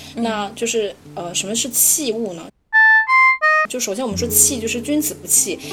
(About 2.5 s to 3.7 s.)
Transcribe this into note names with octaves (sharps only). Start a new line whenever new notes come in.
A5
C6
D#5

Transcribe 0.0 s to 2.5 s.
那就是呃，什么是器物呢？